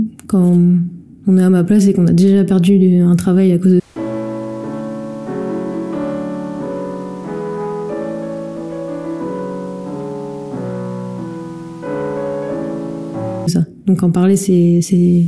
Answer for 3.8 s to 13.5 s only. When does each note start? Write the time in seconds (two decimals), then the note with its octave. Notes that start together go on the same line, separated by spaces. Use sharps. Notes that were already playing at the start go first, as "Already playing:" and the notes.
3.96 B2 A3 C#4 E4
4.61 D3 A3 C#4
5.26 C#3 F#3 A3 F#4
5.49 E4
5.71 E4
5.93 D3 F#3 A3 C#4 D4
6.58 C#3 F#3 B3
7.24 E3 G#3 B3 E4
7.57 G#4
7.89 E3 A3 C#4 D5
8.22 C#5
8.55 E3 B3 D5
8.71 C#5
8.88 D4
9.04 E4
9.20 C#3 F#3 B3 B4
9.86 D3 G#3 C#4
10.51 B2 F#3 B3
11.17 E3 B3
11.82 D3 G#3 C#4 B4
12.16 C#5
12.42 C#5
12.48 C#3 E3 A3 C#4 D5
13.14 A2 F#3 C#4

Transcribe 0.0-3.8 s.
quand on est à ma place et qu'on a déjà perdu un travail à cause de